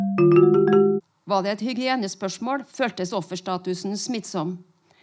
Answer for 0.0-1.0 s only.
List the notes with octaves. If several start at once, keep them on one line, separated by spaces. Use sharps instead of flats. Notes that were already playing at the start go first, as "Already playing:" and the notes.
Already playing: G3
D#3 F4
F4
F#4
G#3
G4
G#3
G4